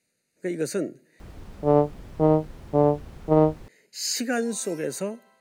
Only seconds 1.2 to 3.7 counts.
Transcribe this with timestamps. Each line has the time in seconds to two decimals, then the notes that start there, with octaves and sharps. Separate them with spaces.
1.64 D3
2.19 D#3
2.73 D3
3.29 D#3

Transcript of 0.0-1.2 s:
그러니까 이것은